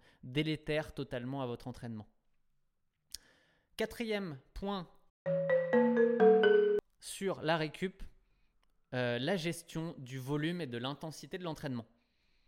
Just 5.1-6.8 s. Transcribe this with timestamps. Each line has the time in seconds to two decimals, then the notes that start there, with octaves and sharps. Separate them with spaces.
5.26 E3 C#5
5.50 C5
5.73 A#3 B4
5.97 A#4
6.20 G3 A4
6.43 G#4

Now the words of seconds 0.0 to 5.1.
délétère totalement à votre entraînement. Quatrième point